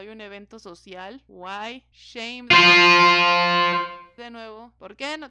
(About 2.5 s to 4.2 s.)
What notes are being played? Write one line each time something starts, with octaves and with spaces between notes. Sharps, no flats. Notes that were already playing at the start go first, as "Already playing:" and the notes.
F4 C5